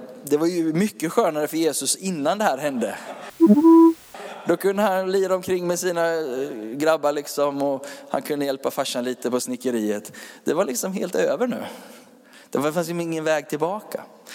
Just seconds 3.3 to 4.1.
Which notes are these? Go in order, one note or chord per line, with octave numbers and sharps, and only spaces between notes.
E4
G#3
D4
E4